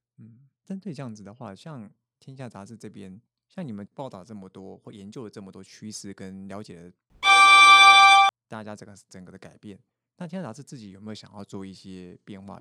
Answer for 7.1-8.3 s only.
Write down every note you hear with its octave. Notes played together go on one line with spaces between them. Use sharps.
G5 D6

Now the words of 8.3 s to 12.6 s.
大家这个整个的改变，那天下杂志自己有没有想要做一些变化？